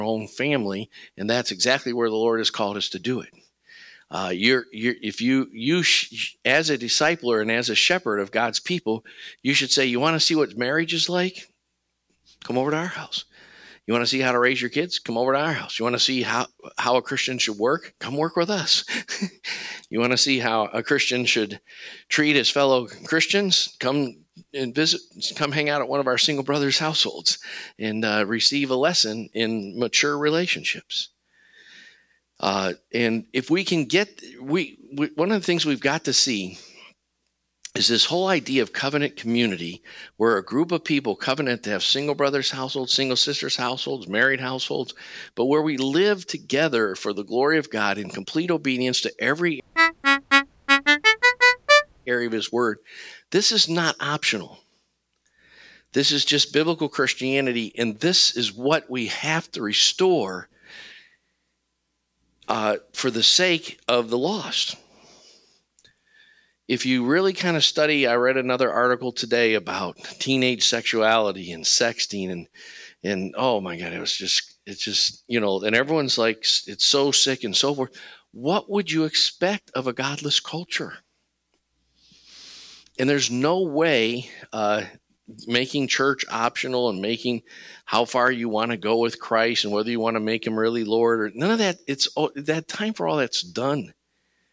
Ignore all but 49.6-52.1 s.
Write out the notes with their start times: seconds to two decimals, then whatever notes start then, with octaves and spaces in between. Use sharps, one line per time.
49.77 E4
50.05 C#4
50.32 C#4
50.69 C#4
50.87 D4
51.05 A4
51.23 B4
51.41 B4
51.69 D5